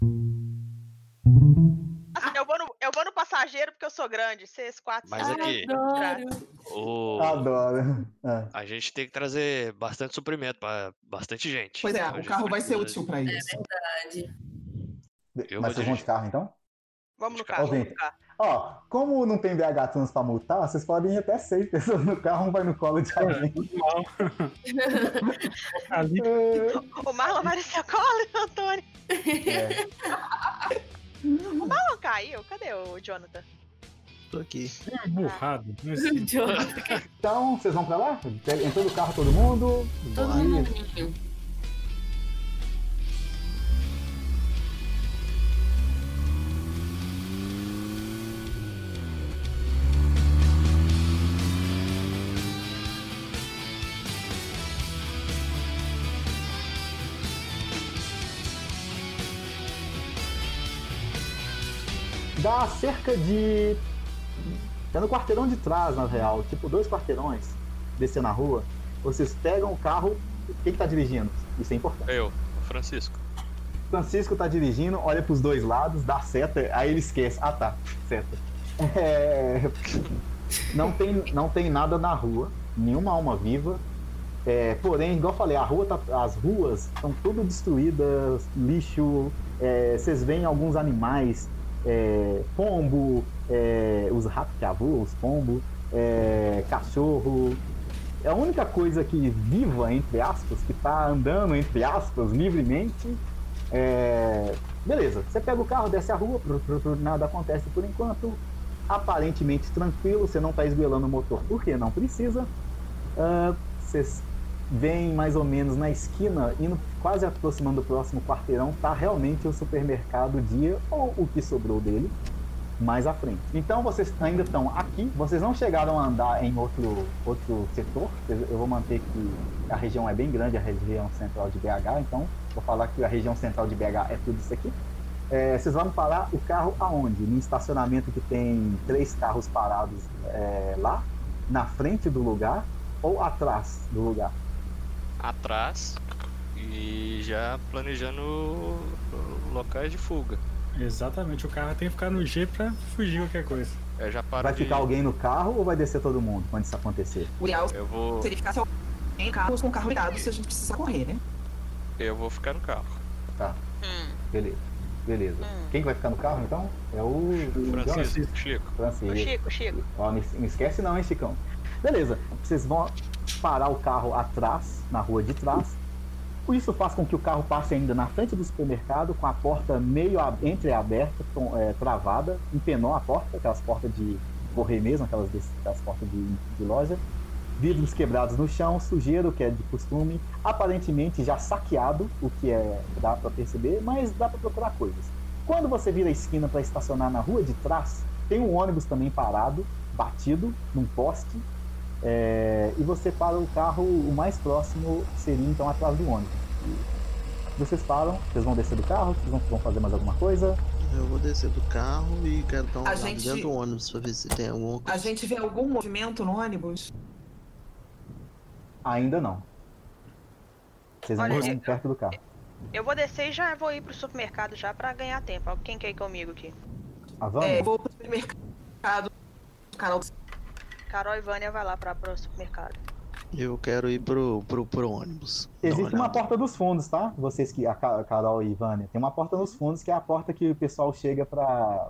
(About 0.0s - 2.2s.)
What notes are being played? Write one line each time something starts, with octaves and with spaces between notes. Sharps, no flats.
A#2
B2
C#3
D3
E3